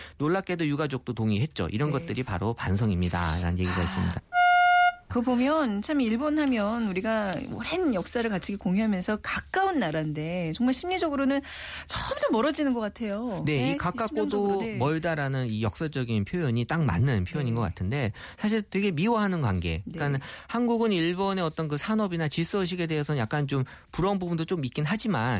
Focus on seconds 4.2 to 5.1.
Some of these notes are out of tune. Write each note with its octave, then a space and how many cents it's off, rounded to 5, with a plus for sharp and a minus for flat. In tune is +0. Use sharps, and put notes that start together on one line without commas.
F5 +35